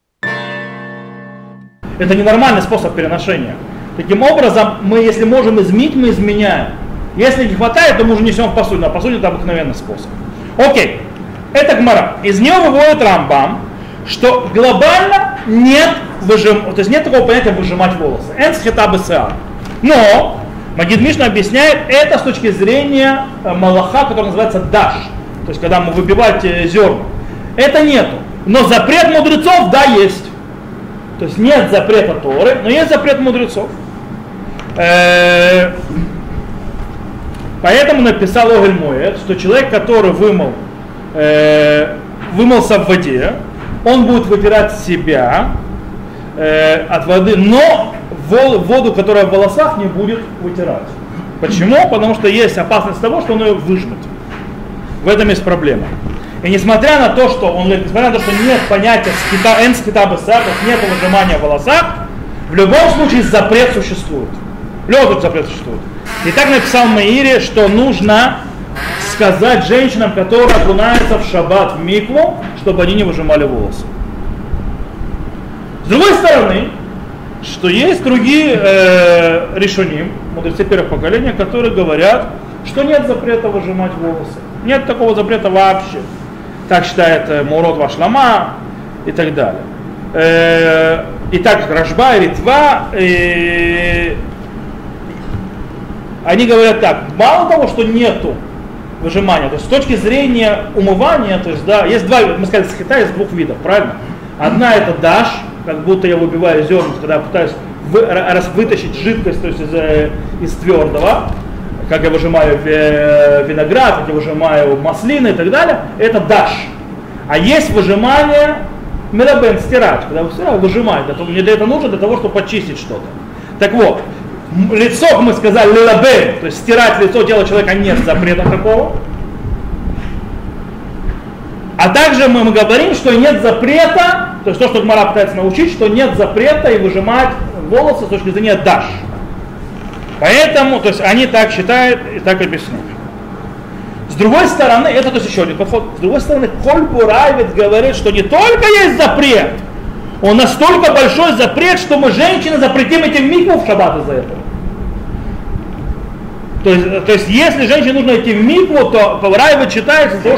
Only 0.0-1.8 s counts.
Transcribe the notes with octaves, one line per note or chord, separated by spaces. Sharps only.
C2 A#2 G#3 A3 A6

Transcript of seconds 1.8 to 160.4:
это ненормальный способ переношения. Таким образом, мы, если можем изменить, мы изменяем. Если не хватает, то мы уже несем в посуду. А посуде это обыкновенный способ. Окей. Это гмара. Из нее выводит Рамбам, что глобально нет выжим, то есть нет такого понятия выжимать волосы. Энс хитабы но Магид Мишна объясняет это с точки зрения э, малаха, который называется даш. То есть когда мы выбиваем зерна. Это нету. Но запрет мудрецов, да, есть. То есть нет запрета Торы, но есть запрет мудрецов. Э, поэтому написал Огель Моет, что человек, который вымыл, э, вымылся в воде, он будет вытирать себя от воды, но воду, которая в волосах, не будет вытирать. Почему? Потому что есть опасность того, что он ее выжмет. В этом есть проблема. И несмотря на то, что он несмотря на то, что нет понятия скита, эн скита нет выжимания в волосах, в любом случае запрет существует. Случае запрет существует. И так написал Маире, что нужно сказать женщинам, которые окунаются в шаббат в микву, чтобы они не выжимали волосы. С другой стороны, что есть другие э, решения, мудрецы первых поколения, которые говорят, что нет запрета выжимать волосы. Нет такого запрета вообще. Так считает э, Мурод Вашлама и так далее. Э, и так Рожба и Ритва, э, они говорят так, мало того, что нету выжимания, то есть с точки зрения умывания, то есть, да, есть два, мы сказали, с Китая есть двух видов, правильно? Одна это даш, как будто я выбиваю зерна, когда пытаюсь вы, раз, вытащить жидкость то есть из, э, из твердого, как я выжимаю виноград, как я выжимаю маслины и так далее, это даш. А есть выжимание мелабен, стирать, когда вы выжимаете, мне для этого нужно для того, чтобы почистить что-то. Так вот, лицо, мы сказали, лилабен, то есть стирать лицо тела человека нет запрета такого. А также мы, мы говорим, что нет запрета, то есть то, что Гмара пытается научить, что нет запрета и выжимать волосы с точки зрения даш. Поэтому, то есть они так считают и так объясняют. С другой стороны, это то есть еще один подход. С другой стороны, Коль Бурайвит говорит, что не только есть запрет, он настолько большой запрет, что мы женщины запретим этим микву в шаббат из-за этого. То есть, то есть если женщине нужно идти в микву, то по Райве читается то,